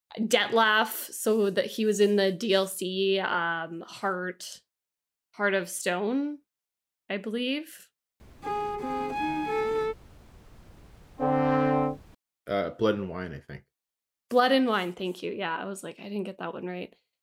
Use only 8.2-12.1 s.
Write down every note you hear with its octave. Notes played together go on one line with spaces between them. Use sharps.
G#4
C4 G#4
D#4 G#5
A4
D3 C4